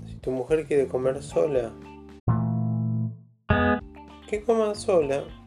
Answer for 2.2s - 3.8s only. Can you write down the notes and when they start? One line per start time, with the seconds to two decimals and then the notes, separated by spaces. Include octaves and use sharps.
2.28 A#2 E3 A3
3.50 F2 G#3 B3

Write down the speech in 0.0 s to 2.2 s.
Si tu mujer quiere comer sola,